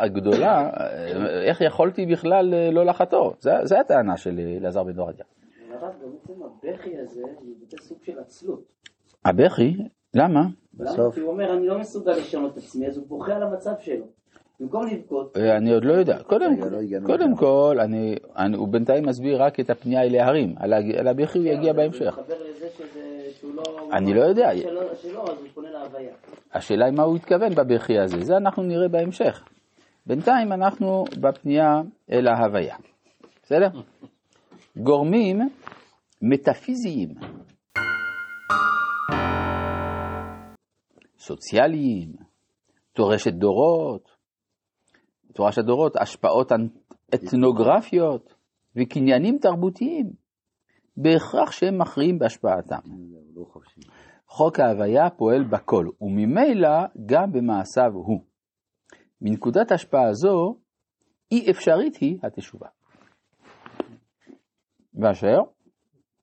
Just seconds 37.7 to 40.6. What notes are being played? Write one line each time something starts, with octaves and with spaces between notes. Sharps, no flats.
F6 F#6 C7
D6 D#6 F6
F1 D3